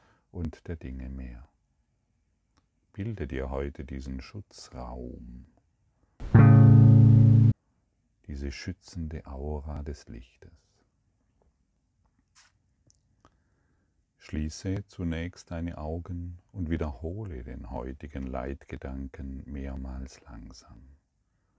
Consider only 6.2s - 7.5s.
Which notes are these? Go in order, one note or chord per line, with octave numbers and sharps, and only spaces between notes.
A2 C#3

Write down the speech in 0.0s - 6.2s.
und der Dinge mehr. Bilde dir heute diesen Schutzraum,